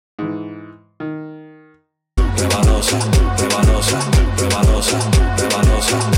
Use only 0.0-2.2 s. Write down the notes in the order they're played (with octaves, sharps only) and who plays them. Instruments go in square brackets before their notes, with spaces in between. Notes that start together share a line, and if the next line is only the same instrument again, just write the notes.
[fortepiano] G#2 E3
D#3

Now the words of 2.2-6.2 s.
rebanosa, rebanosa, rebanosa, rebanosa,